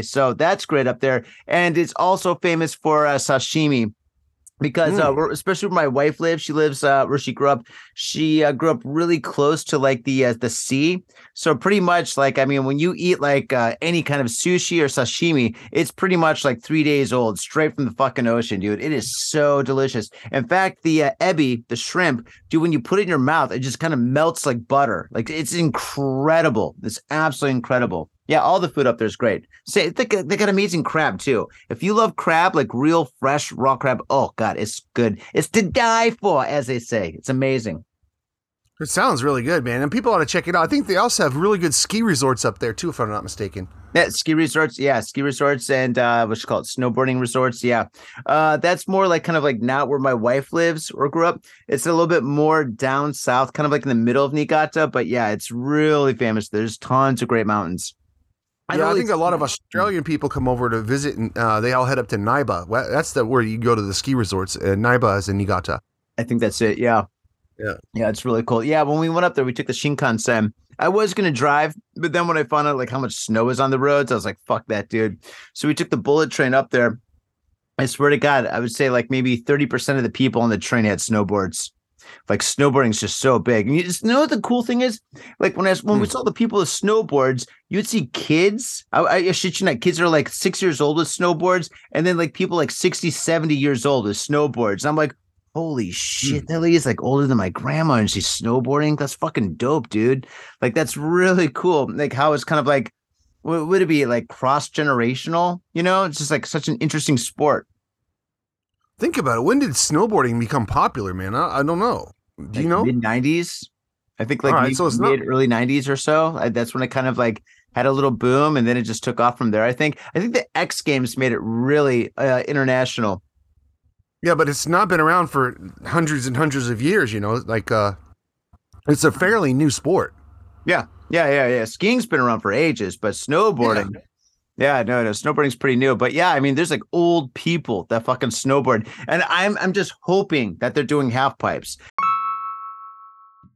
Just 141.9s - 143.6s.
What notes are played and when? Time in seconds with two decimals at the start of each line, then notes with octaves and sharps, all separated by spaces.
141.98 C#6 E6